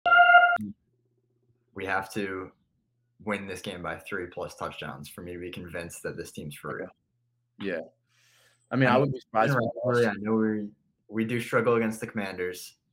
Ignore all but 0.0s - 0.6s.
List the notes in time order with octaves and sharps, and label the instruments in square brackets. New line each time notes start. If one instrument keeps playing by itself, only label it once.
[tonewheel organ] F5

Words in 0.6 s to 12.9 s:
Mm. We have to win this game by three plus touchdowns for me to be convinced that this team's for real. yeah i mean i would be surprised if we Rivalry. I know we we do struggle against the Commanders.